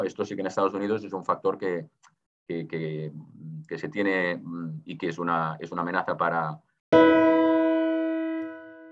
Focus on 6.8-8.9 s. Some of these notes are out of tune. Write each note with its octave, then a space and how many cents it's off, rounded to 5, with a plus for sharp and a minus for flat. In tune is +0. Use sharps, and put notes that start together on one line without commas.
E4 -35 B4 +0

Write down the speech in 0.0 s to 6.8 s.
Esto sí que en Estados Unidos es un factor que, que, se tiene mm, y que es una, es una amenaza para,